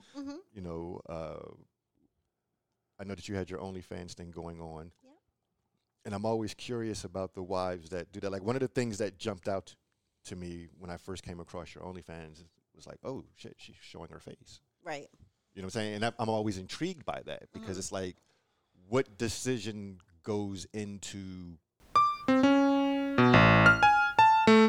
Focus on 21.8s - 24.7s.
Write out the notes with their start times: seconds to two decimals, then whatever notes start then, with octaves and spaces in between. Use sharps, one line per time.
21.96 D6
22.28 C4
22.43 C#4
23.18 B2
23.33 A1
23.66 F6
23.83 G#5
24.19 A5
24.47 A3